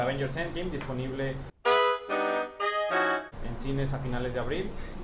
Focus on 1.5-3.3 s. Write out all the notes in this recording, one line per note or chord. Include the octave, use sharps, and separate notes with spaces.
G#4 B4 E5
G3 B3 D4 D#4
G#4 D#5
F3 C#4 D#4 E4 F#4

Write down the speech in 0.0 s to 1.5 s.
Avengers Endgame, disponible